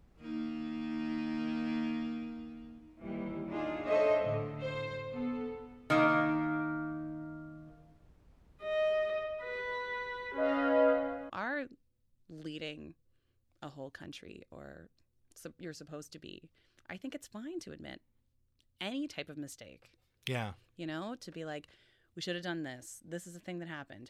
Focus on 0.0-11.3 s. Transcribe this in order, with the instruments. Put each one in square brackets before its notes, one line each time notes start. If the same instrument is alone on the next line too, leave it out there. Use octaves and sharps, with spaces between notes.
[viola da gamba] D#3 A#3 D#4
[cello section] D#2 E3 G3
D4 D#4 F4 G#4
D4 A4 C5 C#5 D#5 E5
A2 D3
C5
B3 A4
[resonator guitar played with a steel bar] D#3 A#3
[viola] D#5
B4
[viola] C#4 [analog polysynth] B4 D#5 F5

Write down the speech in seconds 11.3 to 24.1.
are leading a whole country or so you're supposed to be, I think it's fine to admit any type of mistake Yeah, you know, to be like, we should have done this. This is a thing that happened.